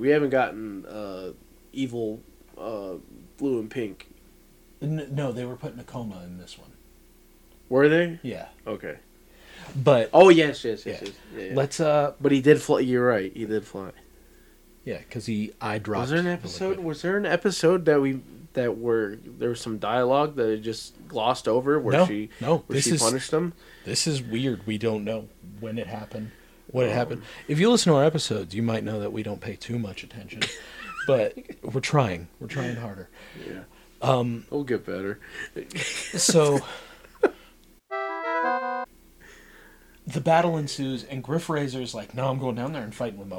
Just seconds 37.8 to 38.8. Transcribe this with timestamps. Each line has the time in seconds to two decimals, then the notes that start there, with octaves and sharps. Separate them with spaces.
37.91 G4 E5
38.08 E4
38.23 E4 A#4
38.34 B4
38.43 B3 C5
38.61 B3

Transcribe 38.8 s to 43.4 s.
the battle ensues, and Griffozer's like, "No, I'm going down there and fighting with my